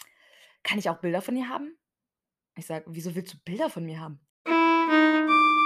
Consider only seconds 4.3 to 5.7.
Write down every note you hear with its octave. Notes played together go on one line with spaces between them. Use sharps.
E4
D#4
D6